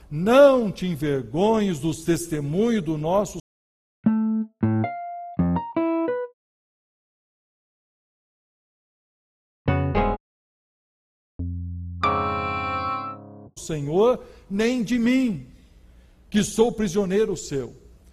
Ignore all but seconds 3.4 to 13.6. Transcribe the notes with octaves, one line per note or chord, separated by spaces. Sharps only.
A3
A2
F5
F2
A#5
E4
B4
F2 C#3 B3 F#4
D#1 G2 G#3 B3 C#4 C5 E5
F2
G#2 C#3 C4 C#6 D6 E6